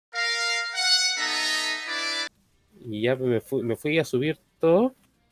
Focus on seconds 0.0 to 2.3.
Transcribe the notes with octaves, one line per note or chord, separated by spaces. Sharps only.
A#4 F5
F#5
B3 D#4 A4 D#5 E5 A#5
D4 E4 B4 D5 D6